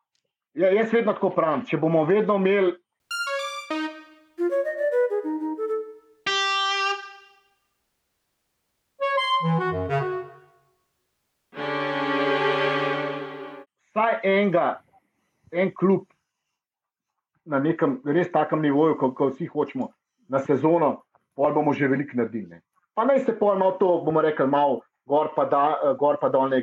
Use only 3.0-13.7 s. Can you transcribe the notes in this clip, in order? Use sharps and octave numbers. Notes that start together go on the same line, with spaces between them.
F6
C#5
D6
D#4
F4
C#5
D#5
D5
B4
G#4
D#4
D#4
A4
A4
G4
C#5
C6
E3
F#4
F#2
C#3
F#4
D3 C#4 D4 G4 G#4